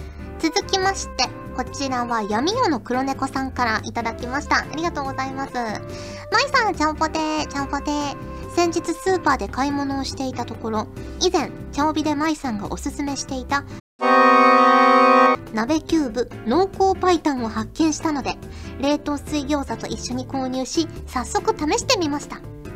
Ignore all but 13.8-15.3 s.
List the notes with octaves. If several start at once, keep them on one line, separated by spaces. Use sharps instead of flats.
B3 C4 G4 D#5 A#5 C#6